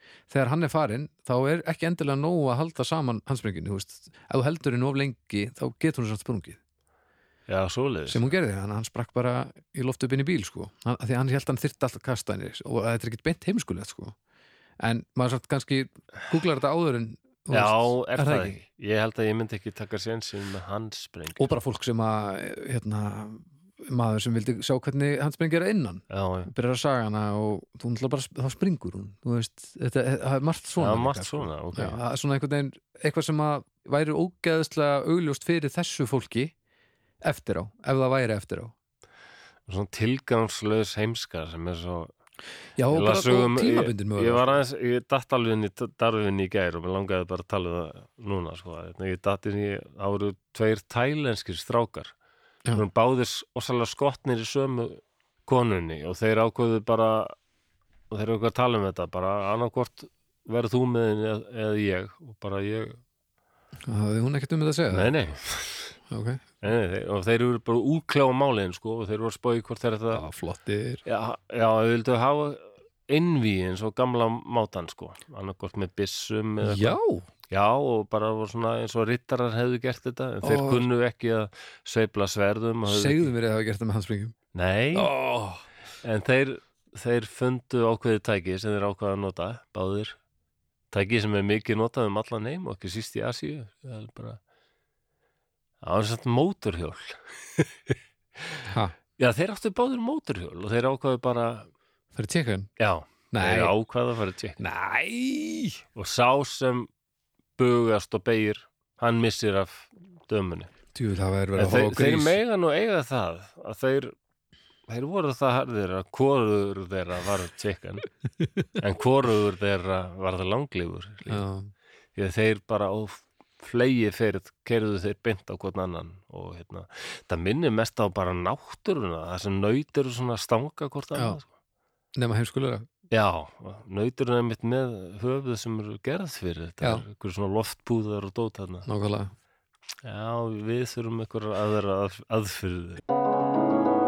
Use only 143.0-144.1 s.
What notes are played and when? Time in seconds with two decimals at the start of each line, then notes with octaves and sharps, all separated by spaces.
143.09 C#3 B3
143.25 G#3
143.32 C#4
143.40 C#3
143.54 A2 D#4
143.70 A2 C#4
143.85 A3 B3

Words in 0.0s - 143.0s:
þegar hann er farinn þá er ekki endilega nóg að halda saman handsprengjunni, þú veist, ef þú heldur henni of lengi þá getur hún samt sprungið já, sem hún gerði, hann, hann sprakk bara í loft upp inn í bíl sko, hann, því hann held hann þyrfti alltaf kasta henni og þetta er ekkert beint heimskulegt sko. En maður samt kannski googlar þetta áður en já, veist, er það ekki? ég held að ég myndi ekki taka sénsinn með handspreng og bara fólk sem að hérna, maður sem vildi sjá hvernig handsprengja er innan. Byrjar að saga hana og þú náttúrulega bara þá springur hún, veist, þetta það er margt svona já, margt sko. svona ok, Já, það svona einhvern veginn, eitthvað sem að væri ógeðslega augljóst fyrir þessu fólki eftir á, ef það væri eftir á. Svona tilgangslaus heimska sem er svo Já, og bara um- og tímabundin ég, ég var aðeins, ég datt alveg inn í darfinn í gær og mér langaði bara að tala um það núna sko, Hérna, ég datt inn í áru tveir tælenskir strákar. Já. sem báðir ósalega skotnir í sömu konunni og þeir ákveðu bara og þeir eru eitthvað að tala um þetta bara annarkvort verður þú með henni eða, ég og bara ég, hafði hún ekkert um þetta að segja? Nei nei, ok, nei, nei þeir, og þeir eru bara útkláfa máliðin sko og þeir eru að spói hvort þeir þetta já, flottir. Já, já, við vildu hafa innví eins og gamla mátan sko annarkvort með byssum eða já, já, og bara var svona eins og rittarar hefðu gert þetta en þeir Ó. kunnu ekki að sveifla sverðum segðu mér að hafa gert það með handsprengjum. Ekki- Nei, oh. en þeir, þeir fundu ákveðið tæki sem þeir ákveða að nota báðir. Tæki sem er mikið notað um allan heim og ekki síst í Asíu það bara það var satt móturhjól já, þeir áttu báðir móturhjól og þeir ákveðu bara það er tjekkan já, Nei. þeir ákveða að fara að tjekka Næ og sá sem bugast og beigir hann missir af dömunni. Þeir, þeir mega nú eiga það að þeir þeir voru það harðir að hvoruður þeirra var tjekkan en hvoruður þeirra var það að þeir bara á flegi fyrir kerðu þeir beint á hvern annan og hérna, það minnir mest á bara náttúruna, það sem nöytur svona stanga hvort Já. annað sko. nema heimskulega Já, nöyturinn er mitt með höfuð sem eru gerð fyrir þetta, ykkur svona loftpúðar og dót þarna. Nákvæmlega Já, við þurfum ykkur aðra að, aðfyrðu.